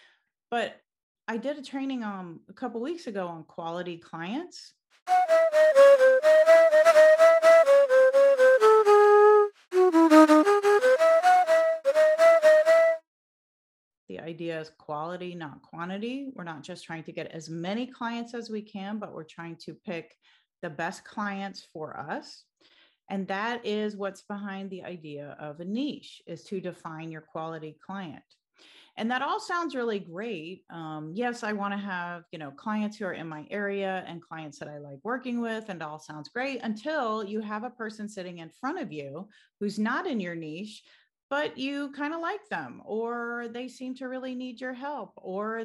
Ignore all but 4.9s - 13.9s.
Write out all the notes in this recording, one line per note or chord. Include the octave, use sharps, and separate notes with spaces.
F#5
E5
D#5
C#5
C5
D#5
E5
D#5
E5
D#5
E5
E5
C#5
C5
C#5
C5
A4
G#4
F#4
E4
D#4
D#4
G#4
G#4
C5
E5
F#5
E5
C#5
D#5
E5
D#5
E5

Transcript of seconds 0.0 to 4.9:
But I did a training um, a couple weeks ago on quality clients.